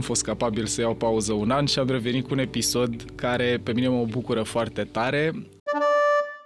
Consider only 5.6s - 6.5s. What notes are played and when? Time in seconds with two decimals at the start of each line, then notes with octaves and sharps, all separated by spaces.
5.67 D5
5.74 D4
5.80 D5